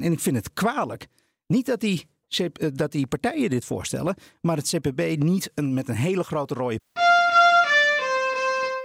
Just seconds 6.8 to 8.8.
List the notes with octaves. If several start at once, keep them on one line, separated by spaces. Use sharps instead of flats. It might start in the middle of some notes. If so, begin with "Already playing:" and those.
F5
F5
D5
C5
C5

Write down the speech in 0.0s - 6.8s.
En ik vind het kwalijk. Niet dat die, eh, dat die partijen dit voorstellen, maar het CPB niet een, met een hele grote rode